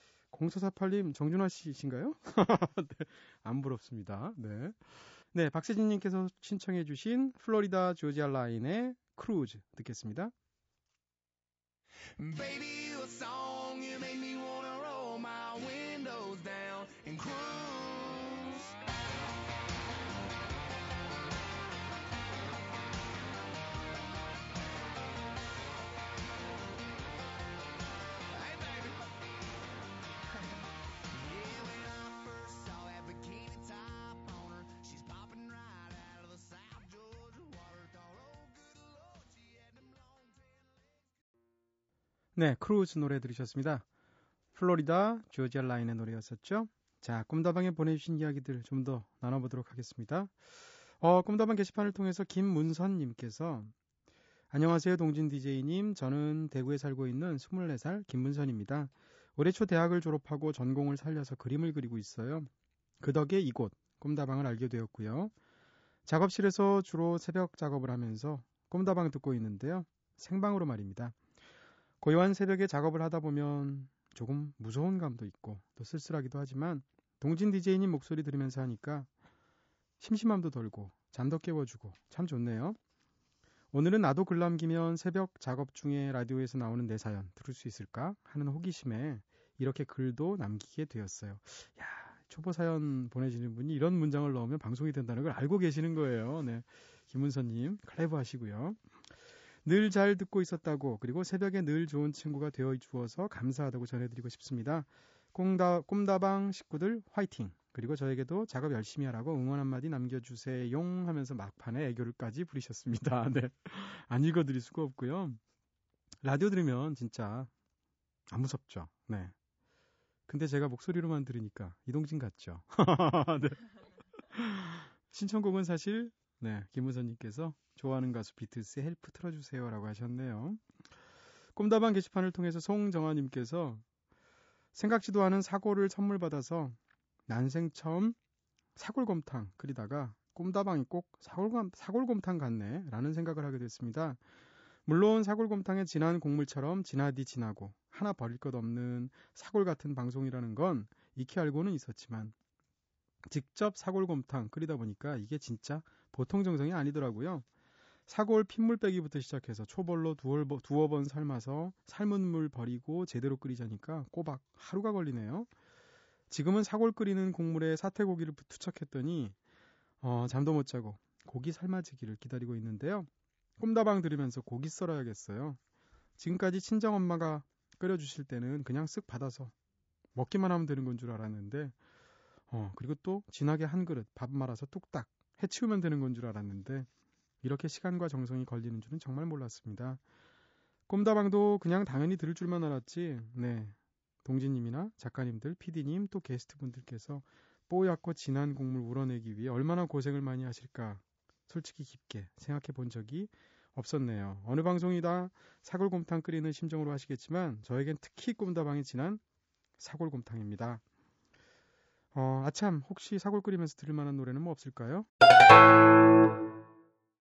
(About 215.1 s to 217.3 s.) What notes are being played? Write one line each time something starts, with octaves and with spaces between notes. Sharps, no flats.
F5
F#5
G5
A2 E3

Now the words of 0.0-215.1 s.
0448님, 정준하 씨신가요? 네, 안 부럽습니다. 네. 네, 박세진님께서 신청해주신 Florida Georgia Line의 Cruise 듣겠습니다. Baby, 네, 크루즈 노래 들으셨습니다. Florida Georgia Line의 노래였었죠. 자, 꿈다방에 보내주신 이야기들 좀 더 나눠보도록 하겠습니다. 어, 꿈다방 게시판을 통해서 김문선님께서 안녕하세요, 동진 DJ님. 저는 대구에 살고 있는 24살 김문선입니다. 올해 초 대학을 졸업하고 전공을 살려서 그림을 그리고 있어요. 그 덕에 이곳 꿈다방을 알게 되었고요. 작업실에서 주로 새벽 작업을 하면서 꿈다방 듣고 있는데요. 생방으로 말입니다. 고요한 새벽에 작업을 하다 보면 조금 무서운 감도 있고 또 쓸쓸하기도 하지만 동진 DJ님 목소리 들으면서 하니까 심심함도 덜고 잠도 깨워주고 참 좋네요. 오늘은 나도 글 남기면 새벽 작업 중에 라디오에서 나오는 내 사연 들을 수 있을까 하는 호기심에 이렇게 글도 남기게 되었어요. 야, 초보 사연 보내주는 분이 이런 문장을 넣으면 방송이 된다는 걸 알고 계시는 거예요. 네. 김은서님, 클레버 하시고요. 늘 잘 듣고 있었다고, 그리고 새벽에 늘 좋은 친구가 되어 주어서 감사하다고 전해드리고 싶습니다. 꽁다, 꼼다방 식구들 화이팅! 그리고 저에게도 작업 열심히 하라고 응원 한마디 남겨주세요 하면서 막판에 애교를까지 부리셨습니다. 네. 안 읽어드릴 수가 없고요. 라디오 들으면 진짜 안 무섭죠. 네. 근데 제가 목소리로만 들으니까 이동진 같죠. 네. 신청곡은 사실 네, 김문선님께서 좋아하는 가수 비틀스의 Help 틀어주세요라고 하셨네요. 꿈다방 게시판을 통해서 송정아님께서 생각지도 않은 사골을 선물 받아서 난생 처음 사골곰탕 끓이다가 꿈다방이 꼭 사골곰, 사골곰탕 같네 라는 생각을 하게 됐습니다. 물론 사골곰탕의 진한 국물처럼 진하디 진하고 하나 버릴 것 없는 사골 같은 방송이라는 건 익히 알고는 있었지만 직접 사골곰탕 끓이다 보니까 이게 진짜 보통 정성이 아니더라고요. 사골 핏물 빼기부터 시작해서 초벌로 두어, 번 삶아서 삶은 물 버리고 제대로 끓이자니까 꼬박 하루가 걸리네요. 지금은 사골 끓이는 국물에 사태고기를 투척했더니 어, 잠도 못 자고 고기 삶아지기를 기다리고 있는데요. 꿈다방 들으면서 고기 썰어야겠어요. 지금까지 친정엄마가 끓여주실 때는 그냥 쓱 받아서 먹기만 하면 되는 건 줄 알았는데 어, 그리고 또 진하게 한 그릇 밥 말아서 뚝딱 해치우면 되는 건 줄 알았는데 이렇게 시간과 정성이 걸리는 줄은 정말 몰랐습니다. 꿈다방도 그냥 당연히 들을 줄만 알았지. 네. 동진님이나 작가님들, PD님, 또 게스트분들께서 뽀얗고 진한 곡물 우러내기 위해 얼마나 고생을 많이 하실까 솔직히 깊게 생각해 본 적이 없었네요. 어느 방송이다 사골곰탕 끓이는 심정으로 하시겠지만 저에겐 특히 꿈다방이 진한 사골곰탕입니다. 어, 아참, 혹시 사골 끓이면서 들을 만한 노래는 뭐 없을까요?